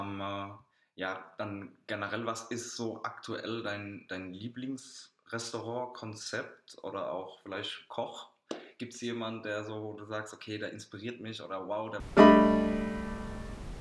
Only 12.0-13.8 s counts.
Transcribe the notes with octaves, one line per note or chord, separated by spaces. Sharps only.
G3 A3 D4 D#5 B5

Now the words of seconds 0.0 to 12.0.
Ähm, äh, ja, dann generell, was ist so aktuell dein, dein Lieblingsrestaurant-Konzept oder auch vielleicht Koch? Gibt es jemanden, der so, wo du sagst, okay, der inspiriert mich oder wow, der